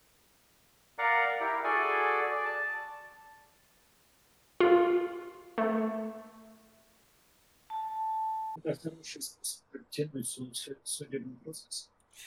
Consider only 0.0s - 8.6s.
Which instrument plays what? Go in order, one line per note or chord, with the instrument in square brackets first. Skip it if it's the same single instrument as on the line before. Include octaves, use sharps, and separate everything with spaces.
[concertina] A#4 D5 F5 F#5 A#5
E4 G4 A#4
F#4 G#4 A4 D5 G#5
D5
A5
[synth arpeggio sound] F4
A3
[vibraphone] A5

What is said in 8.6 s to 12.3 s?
Это хороший способ судебный процесс.